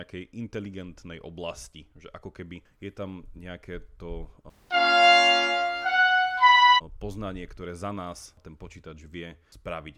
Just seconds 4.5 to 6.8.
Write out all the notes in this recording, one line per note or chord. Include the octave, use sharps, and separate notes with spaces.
A#3 C#4 F4 F5
F#5
B5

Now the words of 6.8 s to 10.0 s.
poznanie, ktoré za nás ten počítač vie spraviť